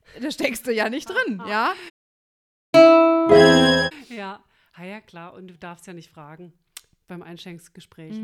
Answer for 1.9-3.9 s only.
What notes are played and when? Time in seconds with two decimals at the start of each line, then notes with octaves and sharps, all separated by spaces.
2.74 E4
3.29 E2 C4 G#4 E5 G#6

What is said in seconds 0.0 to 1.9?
da steckst du ja nicht drin, ja.